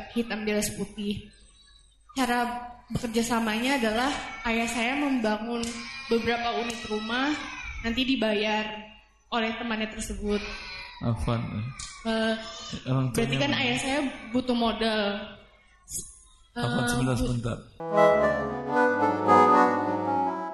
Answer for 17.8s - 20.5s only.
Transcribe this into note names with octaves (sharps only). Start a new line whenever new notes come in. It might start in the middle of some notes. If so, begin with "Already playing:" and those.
Already playing: E3
G#3
E5
D2
D5
C#3
B3
D4
B4
G#2
A4
F#3
B3 G#4
D4
F#4
G#2
F#3
C#4
E4